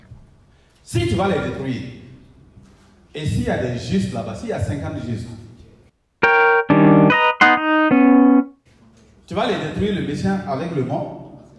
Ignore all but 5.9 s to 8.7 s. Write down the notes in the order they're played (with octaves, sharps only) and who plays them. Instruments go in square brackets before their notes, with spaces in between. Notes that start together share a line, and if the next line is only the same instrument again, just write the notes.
[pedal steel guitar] A#4 C#5 G5
D#3 G3 C#4 D4
B4 D#5 A#5
B3 D#4 F#5 C6
D#4
B3 C#4